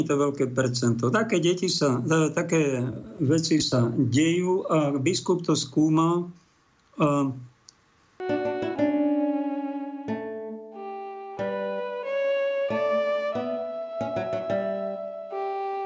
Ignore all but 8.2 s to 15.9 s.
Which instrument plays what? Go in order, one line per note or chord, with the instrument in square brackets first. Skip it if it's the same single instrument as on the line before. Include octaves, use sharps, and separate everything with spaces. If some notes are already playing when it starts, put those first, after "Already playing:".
Already playing: [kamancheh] F#4
[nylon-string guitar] D4
D4
E4
[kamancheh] C#4 [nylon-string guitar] D4
[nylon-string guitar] A3
[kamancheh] G4
[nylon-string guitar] G3 [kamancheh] B4
[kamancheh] C#5
[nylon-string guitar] A3 [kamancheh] D5
[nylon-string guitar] B3 [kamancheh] E5
[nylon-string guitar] C#4
F#3
F#3
G3
[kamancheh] G4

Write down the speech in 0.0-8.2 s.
je to veľké percento. Také, deti sa, e, také veci sa dejú a biskup to skúma. A